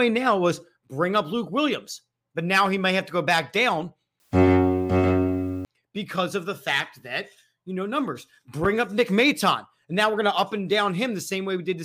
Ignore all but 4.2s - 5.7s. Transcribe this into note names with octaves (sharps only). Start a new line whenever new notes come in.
F#2
F#2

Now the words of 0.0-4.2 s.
way now was bring up Luke Williams, but now he may have to go back down